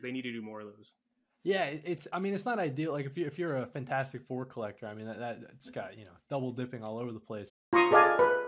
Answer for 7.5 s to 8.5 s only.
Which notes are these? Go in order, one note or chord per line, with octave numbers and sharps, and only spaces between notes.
F4 A#5 C6 C#6 D#6
G#4 A4 D5 D#5 F5 G#5
B4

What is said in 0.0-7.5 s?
They need to do more of those. yeah it's I mean it's not ideal like if you if you're a Fantastic Four collector I mean that, that it's got you know double dipping all over the place